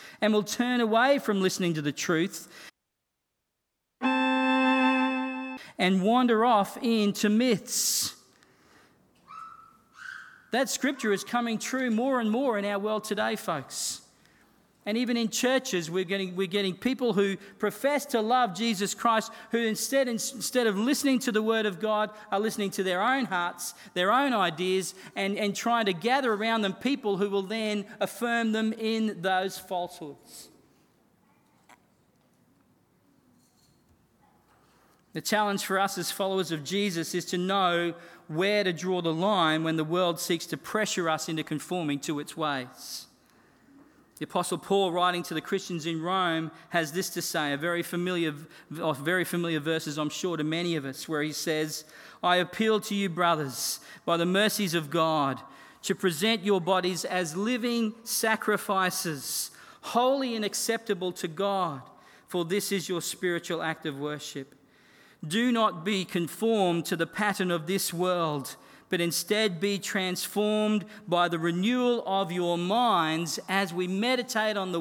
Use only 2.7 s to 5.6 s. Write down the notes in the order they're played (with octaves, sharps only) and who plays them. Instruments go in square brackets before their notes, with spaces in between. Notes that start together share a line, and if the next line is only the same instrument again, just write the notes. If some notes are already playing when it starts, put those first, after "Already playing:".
[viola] C4 A5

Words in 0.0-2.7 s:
and will turn away from listening to the truth